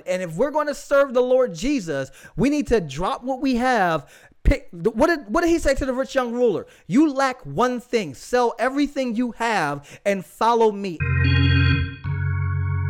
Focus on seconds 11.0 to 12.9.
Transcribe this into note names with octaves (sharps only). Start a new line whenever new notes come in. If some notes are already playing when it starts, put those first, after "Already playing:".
Already playing: F2 C3 D#3
C#4
F#2 C#3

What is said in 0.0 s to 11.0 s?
And if we're going to serve the Lord Jesus, we need to drop what we have, Pick, what did what did he say to the rich young ruler? You lack one thing. Sell everything you have and follow me.